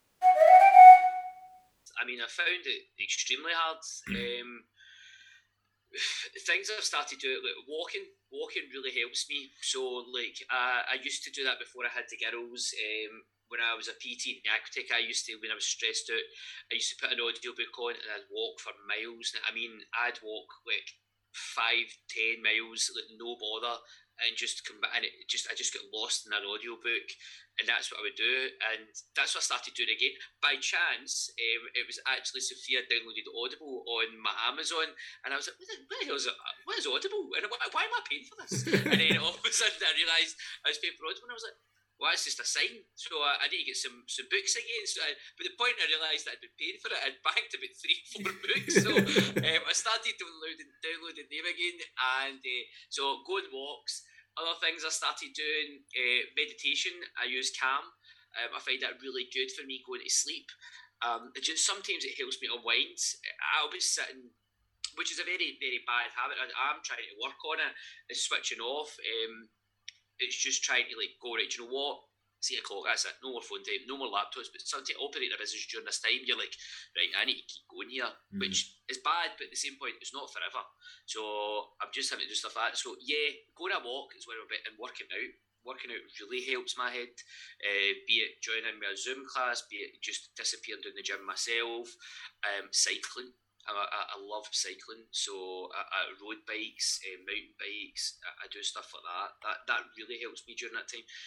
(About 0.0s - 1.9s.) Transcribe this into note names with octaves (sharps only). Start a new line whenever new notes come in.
F#5
D#5
E5
F#5
G5
F#5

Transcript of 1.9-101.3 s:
I mean, I found it extremely hard. Um, things I've started doing, like walking. Walking really helps me. So, like, uh, I used to do that before I had the girls. Um, when I was a PT in Aquatic, I used to, when I was stressed out, I used to put an audio book on and I'd walk for miles. I mean, I'd walk like five, ten miles, like no bother, and just come back and it just I just got lost in an audio book and that's what I would do and that's what I started doing again by chance um, it was actually Sophia downloaded Audible on my Amazon and I was like what the, what the hell is it? what is Audible and why, why am I paying for this and then all of a sudden I realised I was paying for Audible and I was like well, that's just a sign. So uh, I need to get some, some books again. So I, but the point I realised that I'd been paying for it, I'd banked about three, four books. So um, I started downloading, downloading them again. And uh, so going walks. Other things I started doing, uh, meditation. I use Calm. Um, I find that really good for me going to sleep. Um, it just sometimes it helps me unwind. I'll be sitting which is a very, very bad habit. I, am trying to work on it, it, is switching off. Um, it's just trying to like go right. Do you know what? It's eight o'clock. That's it. No more phone time. No more laptops. But something to operate a business during this time, you're like, right. I need to keep going here, mm-hmm. which is bad. But at the same point, it's not forever. So I'm just having to do stuff like that. So yeah, going a walk is where I'm a bit and working out. Working out really helps my head. Uh, be it joining a Zoom class, be it just disappearing in the gym myself. Um, cycling I, I, love cycling, so I, I road bikes, uh, mountain bikes. I, I, do stuff like that. That that really helps me during that time.